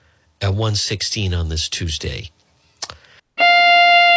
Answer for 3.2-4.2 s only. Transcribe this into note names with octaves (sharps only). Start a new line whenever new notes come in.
F5